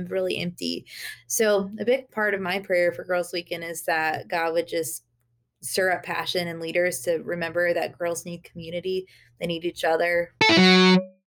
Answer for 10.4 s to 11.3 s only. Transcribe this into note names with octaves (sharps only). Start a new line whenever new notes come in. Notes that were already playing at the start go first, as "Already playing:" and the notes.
A4
E4
F#3